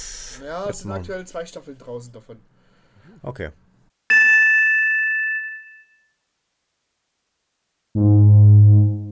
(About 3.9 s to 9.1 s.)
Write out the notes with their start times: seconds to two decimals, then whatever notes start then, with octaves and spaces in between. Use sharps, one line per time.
4.10 A6 E7
7.95 G#2